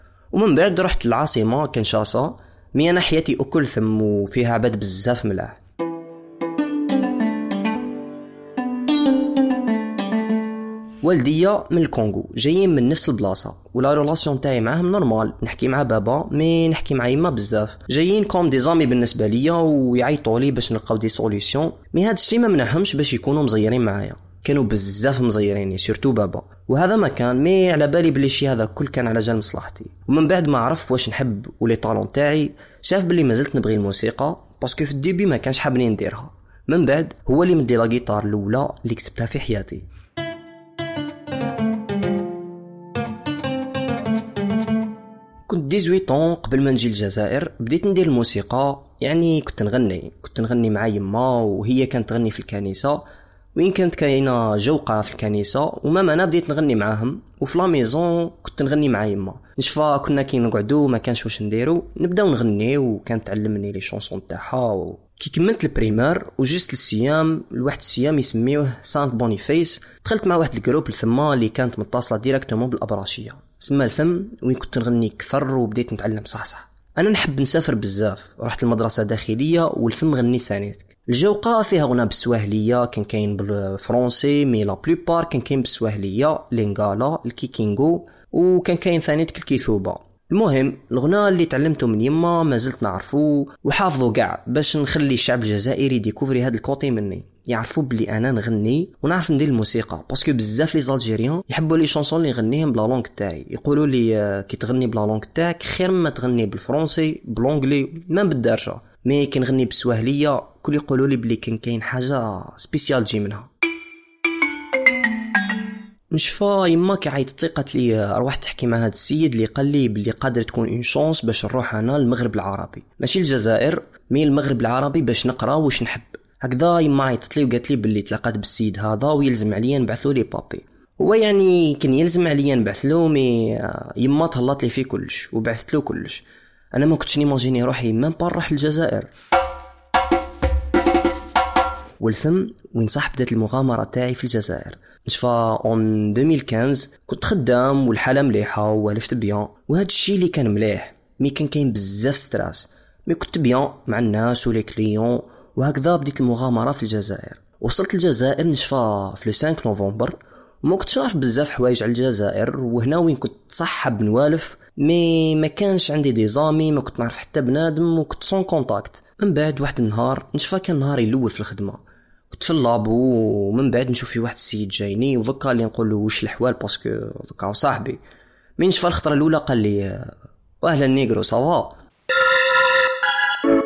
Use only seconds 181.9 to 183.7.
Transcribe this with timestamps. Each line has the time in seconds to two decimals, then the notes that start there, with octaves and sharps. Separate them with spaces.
182.09 C5 B5 E6 F6 A6 A#6
183.03 G#5 B5 F6 F#6 G#6
183.44 C#4 E4 A4 C#5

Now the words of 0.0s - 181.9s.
ومن بعد رحت للعاصمه كنشاسا mais أنا حياتي كل ثم وفيها عباد بزاف ملاح والديا من الكونغو جايين من نفس البلاصة و la relation تاعي معاهم normal نحكي مع بابا mais نحكي مع يما بزاف. جايين comme des amis بالنسبة ليا ويعيطوا لي باش نلقاو des solutions mais هاد الشيء ما منعهمش باش يكونوا مزيرين معايا. كانوا بزاف مزيريني surtout بابا. وهذا ما كان mais على بالي بلي الشيء هذا كل كان على جال مصلحتي. ومن بعد ما عرف واش نحب و les talents تاعي شاف بلي مازلت نبغي الموسيقى parce que في ال début ما كانش حابني نديرها. من بعد هو اللي مدي لا الأولى اللي كسبتها في حياتي. 18 طون قبل ما نجي الجزائر بديت ندير الموسيقى. يعني كنت نغني كنت نغني مع يما وهي كانت تغني في الكنيسة وين كانت كاينة جوقة في الكنيسة وماما أنا بديت نغني معاهم. وفي la maison كنت نغني مع يما. نشفى كنا كي نقعدو ما كانش واش نديرو نبداو نغني وكانت تعلمني les chansons تاعها كي كملت ال primaire وجيت لل CEM لواحد ال CEM يسميوه سانت بونيفيس دخلت مع واحد ال groupe الثما اللي كانت متصلة directement بالأبراشية. سما الثم وين كنت نغني كثر وبديت نتعلم صح صح أنا نحب نسافر بزاف رحت المدرسة داخلية والثم غنيت ثاني الجوقة فيها غنى بالسواهلية كان كاين بال français mais la plupart كان كاين بالسواهلية لينغالا الكيكينغو وكان كاين ثاني الكيلوبا. المهم الغناء اللي تعلمته من يما ما زلت نعرفو وحافظو كاع باش نخلي الشعب الجزائري découvrir هاد ال côté مني. يعرفوا بلي أنا نغني ونعرف ندير الموسيقى. parce que بزاف les Algériens يحبوا les chansons اللي نغنيهم ب la langue تاعي. يقولوا لي آه، كي تغني ب la langue تاعك خير ما تغني بال français ب l'anglais ما بالدارجة. mais كي نغني بالسواهليه كل يقولوا لي بلي كان كاين حاجة spéciale تجي منها. نشفى يما كي عيطت لي قالت لي آه، روح تحكي مع هذا السيد اللي قال لي بلي قادر تكون une chance باش نروح أنا للمغرب العربي. ماشي الجزائر mais المغرب العربي باش نقرا واش نحب. هكذا يما عيطت لي وقالت لي باللي تلاقات بالسيد هذا ويلزم عليا نبعث les papiers. هو يعني كان يلزم عليا نبعث له mais آه، يما تهلط لي فيه كلش وبعثت له كلش. أنا ما كنتش ن imaginer روحي même pas نروح للجزائر. والثم وين صح بدات المغامرة تاعي في الجزائر. نشفى en 2015 كنت خدام والحالة مليحة والفت bien. وهذا الشيء اللي كان مليح mais كان كاين بزاف stress. mais كنت bien مع الناس و les clients. وهكذا بديت المغامرة في الجزائر. وصلت الجزائر نشفى في le 5 نوفمبر. وما كنتش نعرف بزاف حوايج على الجزائر وهنا وين كنت صح نوالف mais ما كانش عندي des amis ما كنت نعرف حتى بنادم وكنت sans contact من بعد واحد النهار نشفى كان نهاري الأول في الخدمة. كنت في ال labo ومن بعد نشوف في واحد السيد جايني وذكا اللي نقول له واش الحوال parce que ذكا صاحبي. من شفى الخطرة الأولى قال لي أهلا negro ça va؟